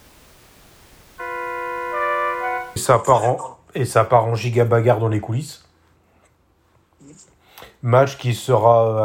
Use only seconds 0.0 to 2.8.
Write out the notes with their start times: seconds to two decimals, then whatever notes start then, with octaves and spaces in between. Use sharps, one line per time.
1.19 F4 B4
1.94 D5
2.42 F#5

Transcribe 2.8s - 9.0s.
ça part en, et ça part en giga bagarre dans les coulisses. Match qui sera